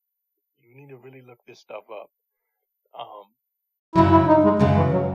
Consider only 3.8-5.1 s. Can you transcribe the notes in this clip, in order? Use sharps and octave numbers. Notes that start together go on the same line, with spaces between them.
F#2 C#3 F#3 E4
E4
D#4
G#3
F#2 C#3 F#3 G#3
E3
F#3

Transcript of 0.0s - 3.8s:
You need to really look this stuff up. Um,